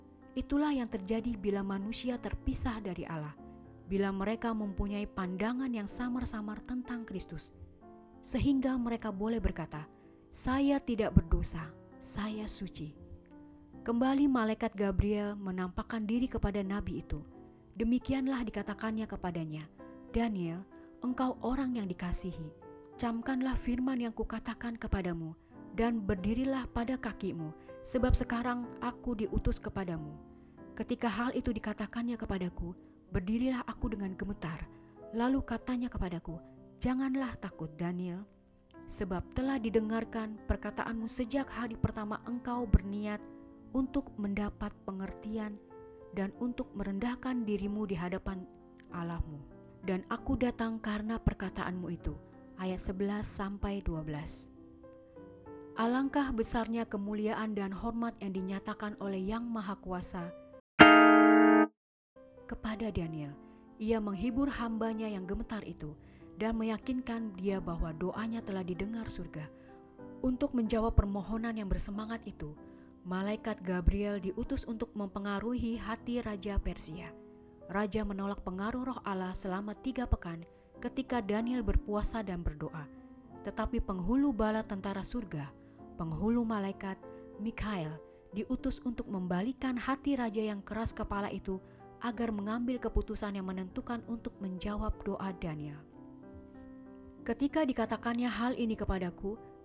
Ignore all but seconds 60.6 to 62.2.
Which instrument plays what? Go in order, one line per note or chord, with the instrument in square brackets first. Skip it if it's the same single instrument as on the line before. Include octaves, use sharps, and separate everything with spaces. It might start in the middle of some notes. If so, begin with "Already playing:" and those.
[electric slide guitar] A3 D#4 G#4 F5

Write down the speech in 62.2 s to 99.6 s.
kepada Daniel. Ia menghibur hambanya yang gemetar itu dan meyakinkan dia bahwa doanya telah didengar surga. Untuk menjawab permohonan yang bersemangat itu, malaikat Gabriel diutus untuk mempengaruhi hati Raja Persia. Raja menolak pengaruh roh Allah selama tiga pekan ketika Daniel berpuasa dan berdoa. Tetapi penghulu bala tentara surga, penghulu malaikat Mikhail diutus untuk membalikan hati raja yang keras kepala itu agar mengambil keputusan yang menentukan untuk menjawab doa Daniel. Ketika dikatakannya hal ini kepadaku,